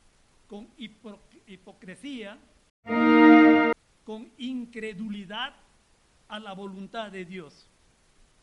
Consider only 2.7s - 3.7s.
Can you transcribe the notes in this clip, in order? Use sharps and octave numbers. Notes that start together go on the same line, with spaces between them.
A#3 D#4 A#4 F5